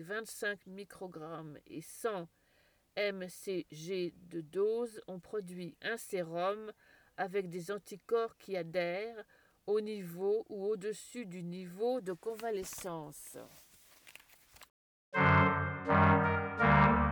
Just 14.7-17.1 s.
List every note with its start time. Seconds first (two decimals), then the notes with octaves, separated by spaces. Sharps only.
15.14 F#2 D3 F#3 C5
15.87 F#2 D#3 G3
16.24 A#4
16.59 D2 D3 G3 A#3 A#4